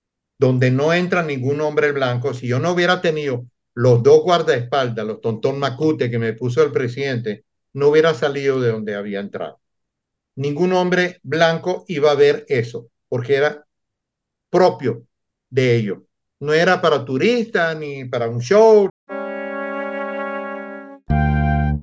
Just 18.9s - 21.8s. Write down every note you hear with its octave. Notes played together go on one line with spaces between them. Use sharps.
G3 G#3 C#4
D2 F4 F5 G5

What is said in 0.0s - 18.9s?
donde no entra ningún hombre blanco. Si yo no hubiera tenido los dos guardaespaldas, los tontón macute que me puso el presidente, no hubiera salido de donde había entrado. Ningún hombre blanco iba a ver eso, porque era propio de ellos. No era para turistas ni para un show.